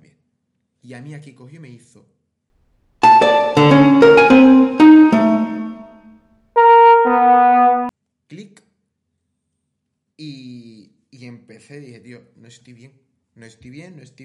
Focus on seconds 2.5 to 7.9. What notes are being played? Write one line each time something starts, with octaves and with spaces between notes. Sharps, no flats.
A5
D5
D3
C#4
A#4
G#5
C4
D#4
A3
A#4
B3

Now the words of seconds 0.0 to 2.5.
bien. Y a mí aquí cogió y me hizo